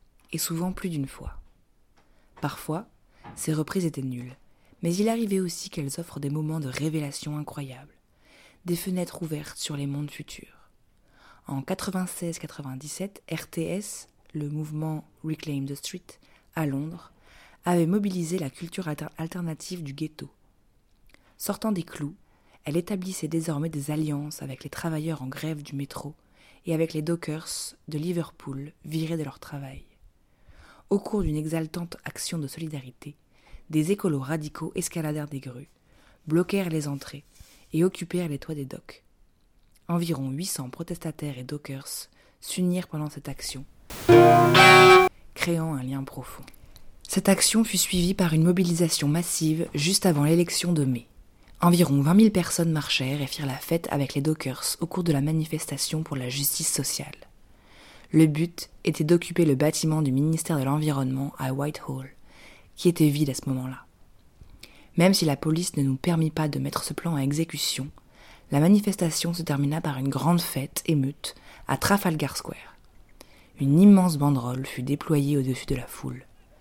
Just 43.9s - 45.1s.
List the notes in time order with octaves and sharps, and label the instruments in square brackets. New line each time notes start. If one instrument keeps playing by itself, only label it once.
[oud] B2 D#3 [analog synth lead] F4
[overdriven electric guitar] F#3 [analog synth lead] F#4 [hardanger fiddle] G5